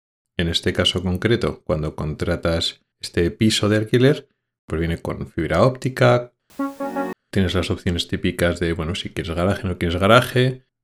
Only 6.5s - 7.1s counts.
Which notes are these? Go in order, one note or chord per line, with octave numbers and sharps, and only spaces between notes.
C#4
F#3 A#3 C#4 D4 F#4
C#4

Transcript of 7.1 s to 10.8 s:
tienes las opciones típicas de, bueno, si quieres garaje, no quieres garaje,